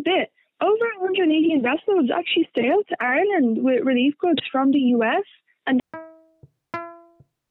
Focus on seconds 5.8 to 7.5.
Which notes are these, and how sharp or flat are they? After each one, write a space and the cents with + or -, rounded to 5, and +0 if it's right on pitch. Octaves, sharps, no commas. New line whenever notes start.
E4 -40
E4 +45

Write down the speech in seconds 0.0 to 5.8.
bit. Over 180 vessels actually sailed to Ireland with relief goods from the US. And